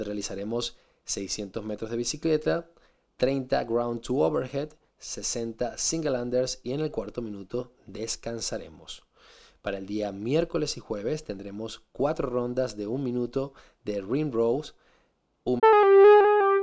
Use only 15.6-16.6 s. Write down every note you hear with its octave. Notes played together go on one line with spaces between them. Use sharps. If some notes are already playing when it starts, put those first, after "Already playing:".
A4
G#4
G4
G#4
G4
G#4
G4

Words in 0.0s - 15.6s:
realizaremos 600 metros de bicicleta, 30 ground to overhead, 60 single unders y en el cuarto minuto descansaremos. Para el día miércoles y jueves tendremos cuatro rondas de un minuto de ring rows, un